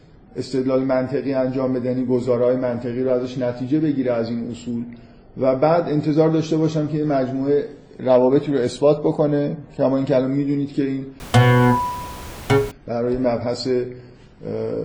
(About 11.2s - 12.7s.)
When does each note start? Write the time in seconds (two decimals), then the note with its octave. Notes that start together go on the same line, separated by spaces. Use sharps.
11.34 B2
12.50 C#3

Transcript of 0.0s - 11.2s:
استدلال منطقی انجام بده یعنی گزارهای منطقی رو ازش نتیجه بگیره از این اصول. و بعد انتظار داشته باشم که این مجموعه روابطی رو اثبات بکنه. که این الان می‌دونید که این